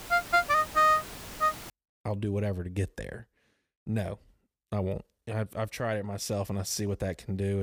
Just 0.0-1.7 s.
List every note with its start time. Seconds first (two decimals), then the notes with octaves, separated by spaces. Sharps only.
0.11 F5
0.33 F5
0.50 D5
0.55 D#5
0.76 D#5
1.41 D#5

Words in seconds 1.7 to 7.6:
I'll do whatever to get there. No, I won't. I've I've tried it myself, and I see what that can do.